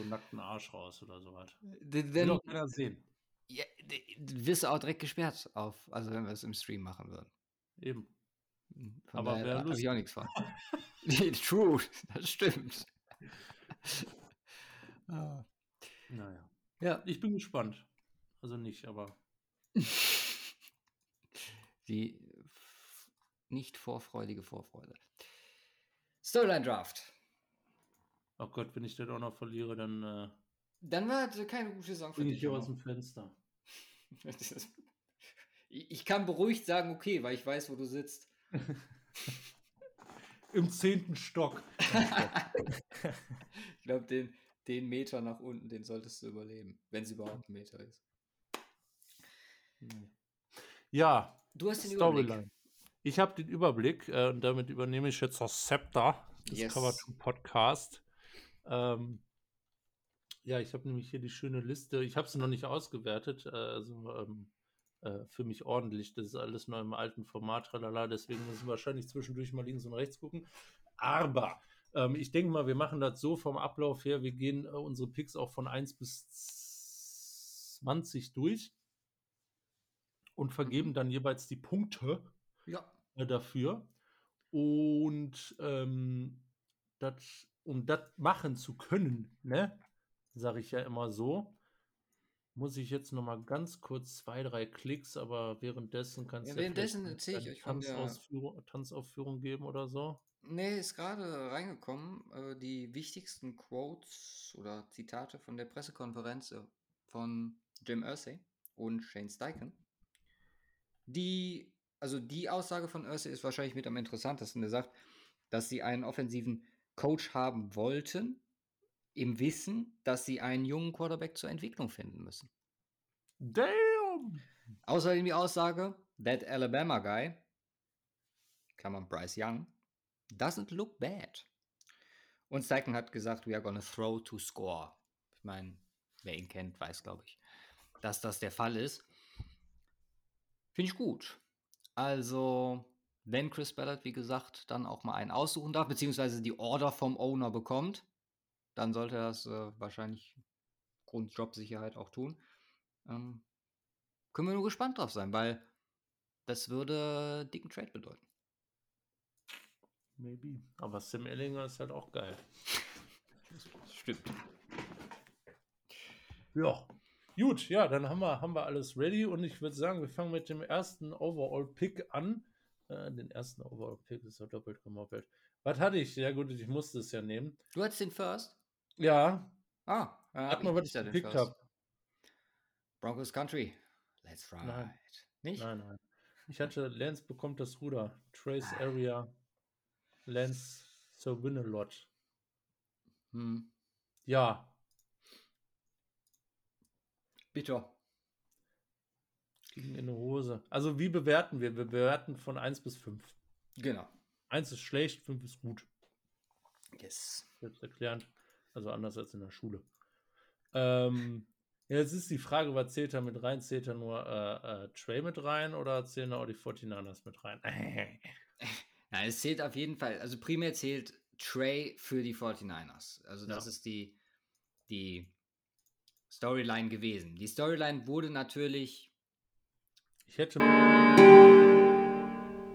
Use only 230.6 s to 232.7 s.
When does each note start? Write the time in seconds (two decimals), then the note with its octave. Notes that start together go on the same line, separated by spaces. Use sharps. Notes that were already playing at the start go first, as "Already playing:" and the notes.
Already playing: D#2 D3 G#3
231.17 G3